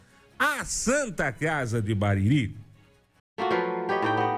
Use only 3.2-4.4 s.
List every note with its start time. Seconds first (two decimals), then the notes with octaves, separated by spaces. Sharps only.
3.38 A3 A#3 F4 F#4
3.51 F3 F#3 F4 B4
3.89 G4 B4 C#5 D#5
4.02 A2 D#4 G5
4.17 B3 D#5